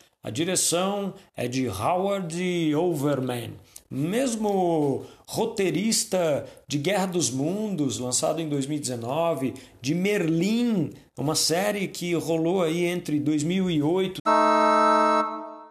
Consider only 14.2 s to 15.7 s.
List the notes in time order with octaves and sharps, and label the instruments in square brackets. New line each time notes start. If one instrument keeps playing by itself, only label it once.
[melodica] A3 D#4 E6